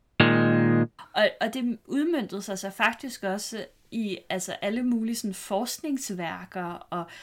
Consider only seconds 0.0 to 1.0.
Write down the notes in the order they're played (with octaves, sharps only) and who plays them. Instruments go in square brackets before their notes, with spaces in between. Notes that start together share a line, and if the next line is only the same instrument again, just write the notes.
[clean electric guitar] A#2 D#3 G#3